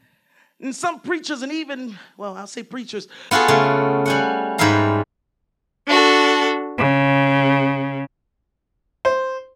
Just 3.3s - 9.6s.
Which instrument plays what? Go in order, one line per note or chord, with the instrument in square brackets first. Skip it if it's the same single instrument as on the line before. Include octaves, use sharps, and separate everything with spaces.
[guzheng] B3 F4 F#4 G#4 A4
C#3 A3
G3 C#4 F#5
G#2 G3 B4 E5 F5 A#5
[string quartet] D4 F#4 A4
C#3
[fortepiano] C5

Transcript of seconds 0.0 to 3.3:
And some preachers, and even, well, I'll say preachers,